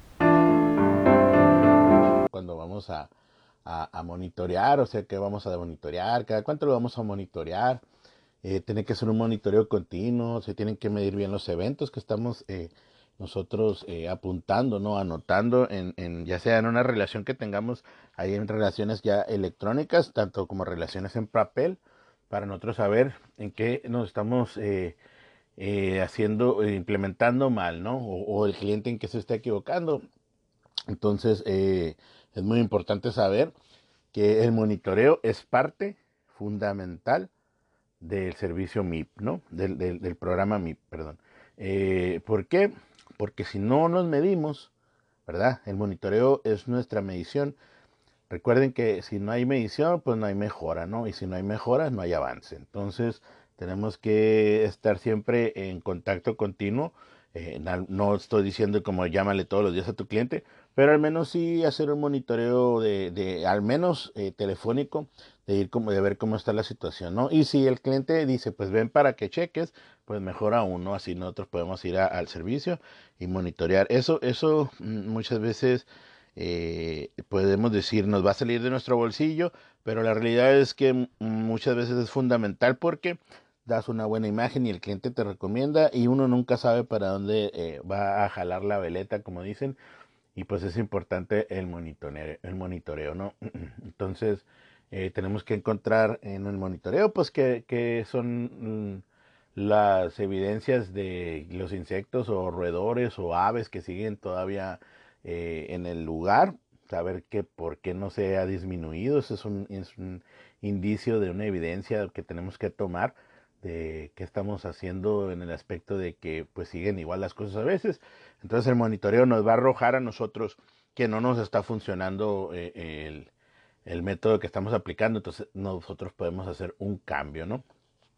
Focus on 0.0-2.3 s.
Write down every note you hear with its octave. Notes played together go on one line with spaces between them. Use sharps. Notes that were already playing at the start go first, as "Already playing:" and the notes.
E3 D4 F4
A3
G2
G2 C4 E4
E3 D4
A3 D4
F4
G3 C4 E4